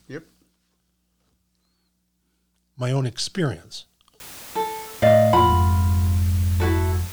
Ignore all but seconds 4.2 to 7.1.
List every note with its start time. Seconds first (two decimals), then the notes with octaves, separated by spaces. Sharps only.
4.55 A4
5.02 A2 D5 D#5 F5
5.33 F2 A2 F4 F#5 B5
5.49 F1 F2 G#2
6.60 E4 F#4 A4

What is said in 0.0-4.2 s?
Yep. my own experience,